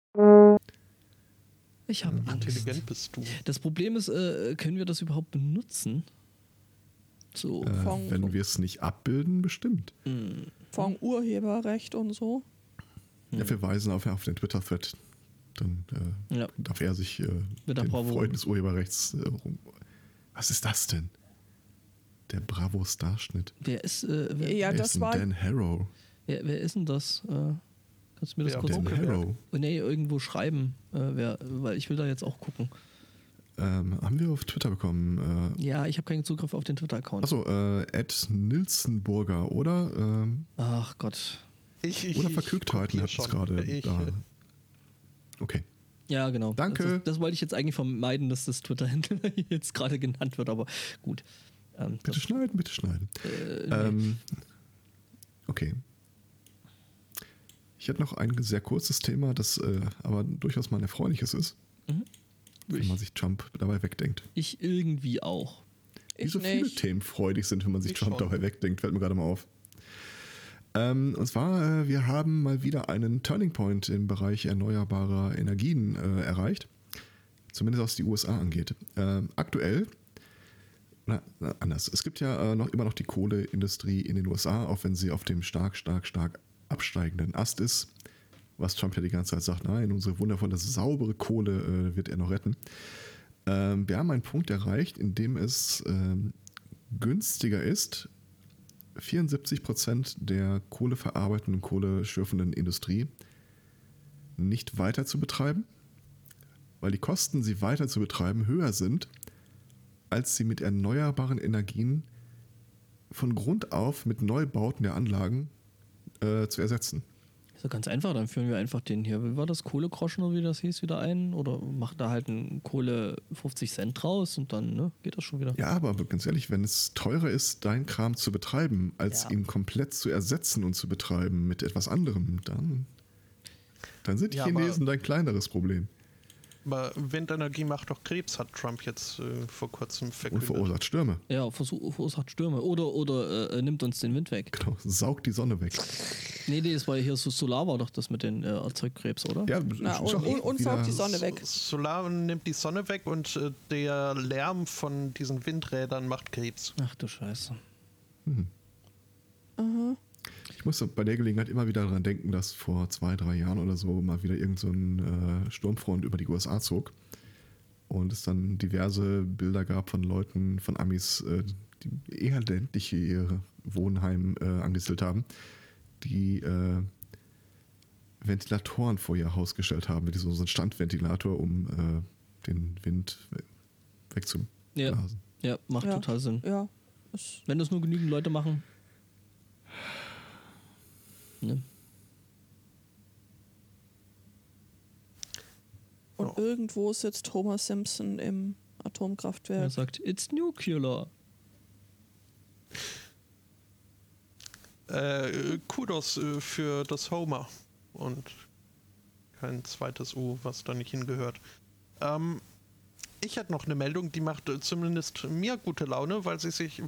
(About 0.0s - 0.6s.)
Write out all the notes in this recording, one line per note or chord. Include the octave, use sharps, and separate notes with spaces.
G#3